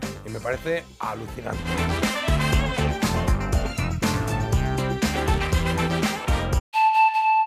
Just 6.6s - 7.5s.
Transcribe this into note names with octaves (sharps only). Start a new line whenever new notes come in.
A5
A5
A5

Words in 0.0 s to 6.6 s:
Y me parece alucinante.